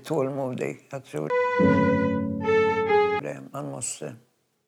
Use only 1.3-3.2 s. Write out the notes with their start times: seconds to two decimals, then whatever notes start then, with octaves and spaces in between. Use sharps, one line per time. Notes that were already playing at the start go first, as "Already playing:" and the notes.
Already playing: B4
1.58 G#1 F#2 D3 A3 C#4
2.44 A4
2.86 G#4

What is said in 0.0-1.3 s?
tålmodig. Jag tror